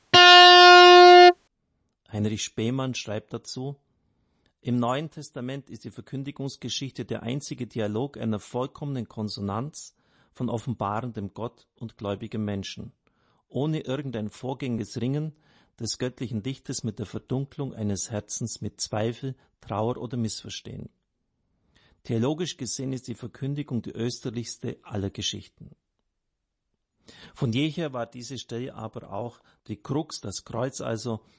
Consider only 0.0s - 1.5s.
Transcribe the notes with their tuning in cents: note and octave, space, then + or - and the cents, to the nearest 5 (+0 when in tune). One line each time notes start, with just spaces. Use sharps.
F4 +35